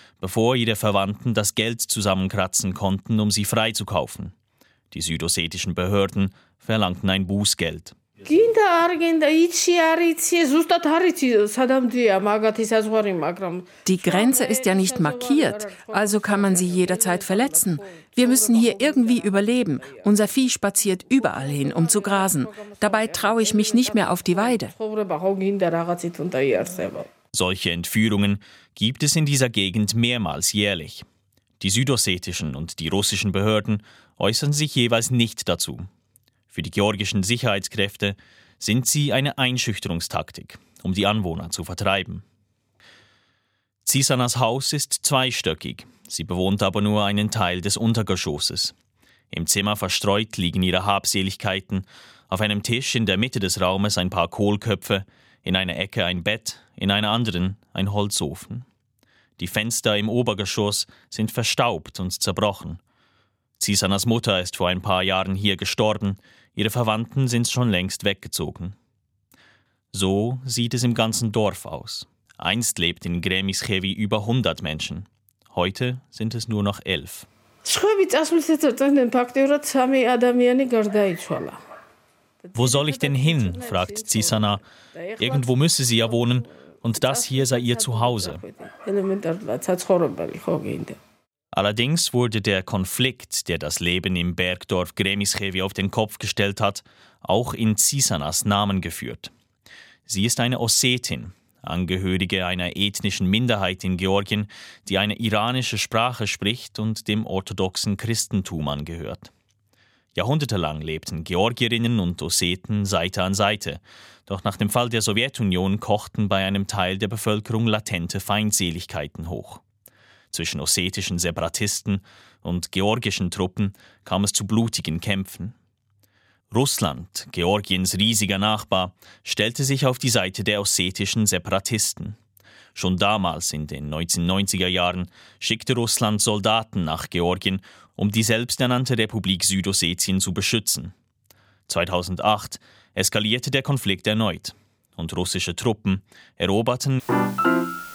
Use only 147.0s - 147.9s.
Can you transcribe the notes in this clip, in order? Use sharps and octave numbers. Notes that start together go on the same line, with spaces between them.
B2 G3 D4
E6
F3 C4 E4 F6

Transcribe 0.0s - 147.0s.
bevor ihre Verwandten das Geld zusammenkratzen konnten, um sie freizukaufen. Die südossetischen Behörden verlangten ein Bußgeld. Die Grenze ist ja nicht markiert, also kann man sie jederzeit verletzen. Wir müssen hier irgendwie überleben. Unser Vieh spaziert überall hin, um zu grasen. Dabei traue ich mich nicht mehr auf die Weide. Solche Entführungen gibt es in dieser Gegend mehrmals jährlich. Die südossetischen und die russischen Behörden äußern sich jeweils nicht dazu. Für die georgischen Sicherheitskräfte sind sie eine Einschüchterungstaktik, um die Anwohner zu vertreiben. Zisanas Haus ist zweistöckig, sie bewohnt aber nur einen Teil des Untergeschosses. Im Zimmer verstreut liegen ihre Habseligkeiten, auf einem Tisch in der Mitte des Raumes ein paar Kohlköpfe, in einer Ecke ein Bett, in einer anderen ein Holzofen. Die Fenster im Obergeschoss sind verstaubt und zerbrochen. Zisanas Mutter ist vor ein paar Jahren hier gestorben, Ihre Verwandten sind schon längst weggezogen. So sieht es im ganzen Dorf aus. Einst lebt in Gremischewi über 100 Menschen. Heute sind es nur noch elf. Wo soll ich denn hin? fragt Zisana. Irgendwo müsse sie ja wohnen und das hier sei ihr Zuhause. Allerdings wurde der Konflikt, der das Leben im Bergdorf Gremischewi auf den Kopf gestellt hat, auch in Zisanas Namen geführt. Sie ist eine Ossetin, Angehörige einer ethnischen Minderheit in Georgien, die eine iranische Sprache spricht und dem orthodoxen Christentum angehört. Jahrhundertelang lebten Georgierinnen und Osseten Seite an Seite, doch nach dem Fall der Sowjetunion kochten bei einem Teil der Bevölkerung latente Feindseligkeiten hoch. Zwischen ossetischen Separatisten und georgischen Truppen kam es zu blutigen Kämpfen. Russland, Georgiens riesiger Nachbar, stellte sich auf die Seite der ossetischen Separatisten. Schon damals in den 1990er Jahren schickte Russland Soldaten nach Georgien, um die selbsternannte Republik Südossetien zu beschützen. 2008 eskalierte der Konflikt erneut und russische Truppen eroberten